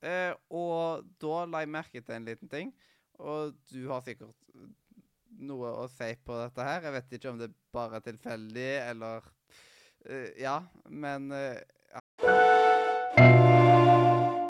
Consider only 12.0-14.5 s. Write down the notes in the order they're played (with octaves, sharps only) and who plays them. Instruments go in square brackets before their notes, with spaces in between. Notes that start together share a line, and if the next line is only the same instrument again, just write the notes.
[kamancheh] A4 F#5 [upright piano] B4 F#6
[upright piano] B2 E5 C7 [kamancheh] D4 F4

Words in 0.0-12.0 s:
Eh, og da la jeg merke til en liten ting, og du har sikkert noe å si på dette her. Jeg vet ikke om det bare er tilfeldig, eller eh, Ja, men uh,